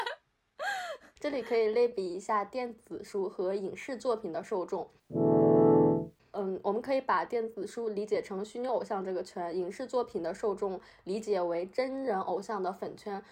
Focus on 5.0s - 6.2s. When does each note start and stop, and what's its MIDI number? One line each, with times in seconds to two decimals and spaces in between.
5.13 6.03 40
5.13 6.03 47
5.13 6.03 50
5.13 6.03 52
5.13 6.03 57
5.13 6.03 62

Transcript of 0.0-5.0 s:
这里可以类比一下电子书和影视作品的受众。